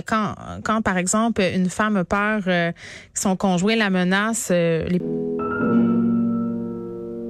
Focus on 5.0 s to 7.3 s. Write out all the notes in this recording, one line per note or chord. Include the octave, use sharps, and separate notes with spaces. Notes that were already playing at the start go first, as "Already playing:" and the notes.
Already playing: E3 G#3 B3
E6
F6
A#2 F#3 A#3 E6